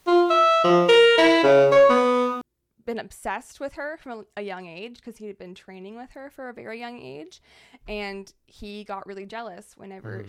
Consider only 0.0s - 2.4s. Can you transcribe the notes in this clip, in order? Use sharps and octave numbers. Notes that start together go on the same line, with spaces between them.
F4
E5
F3
A#4
E4
C#3
C#5
B3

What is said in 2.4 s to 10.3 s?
been obsessed with her from a young age because he had been training with her for a very young age and he got really jealous whenever Mm.